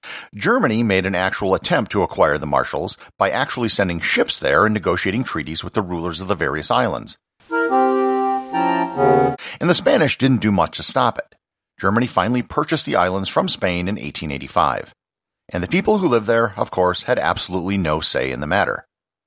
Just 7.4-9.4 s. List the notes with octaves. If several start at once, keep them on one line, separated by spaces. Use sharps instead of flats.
E4 A#4
C4 G4
F3 C#4 E4 G5 A5 A#5
D#2 C#3 B3 C#4